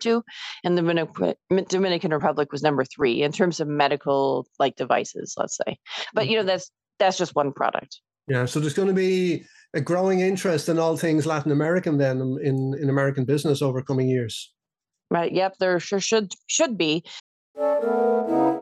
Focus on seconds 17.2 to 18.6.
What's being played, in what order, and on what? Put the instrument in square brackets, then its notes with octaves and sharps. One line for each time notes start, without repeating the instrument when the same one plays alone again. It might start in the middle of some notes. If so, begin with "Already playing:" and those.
[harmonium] C#4 A4 [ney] D5
[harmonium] A3 B3 [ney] A#4
[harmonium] C#3 B3 D#4 [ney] E4